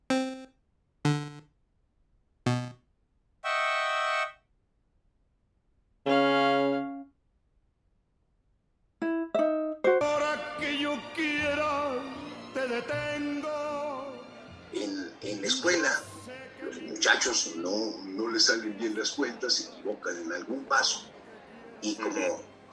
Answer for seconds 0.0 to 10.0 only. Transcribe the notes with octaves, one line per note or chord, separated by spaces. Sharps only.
C4
D3
B2
D#5 E5 F#5 G5 C#6 E6
C#3 C#4 F5
E4
D#4 E5
F#4 C5